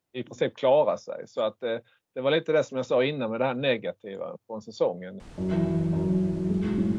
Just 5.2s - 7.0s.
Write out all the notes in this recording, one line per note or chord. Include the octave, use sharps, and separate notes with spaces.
F#2
E3
E3
E3
F#2
F#2
F#2
F#2
G#3
B1
A2